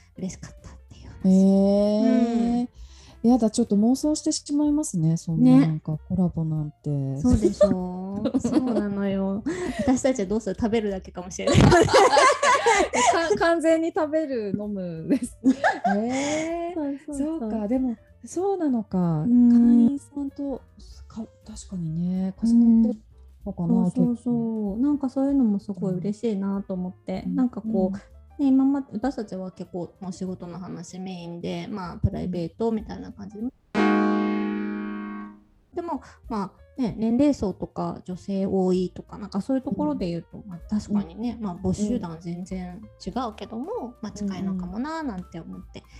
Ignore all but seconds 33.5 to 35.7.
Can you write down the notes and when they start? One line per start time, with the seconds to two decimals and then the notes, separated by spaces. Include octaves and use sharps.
33.75 G#3 A#3 D#4 F#4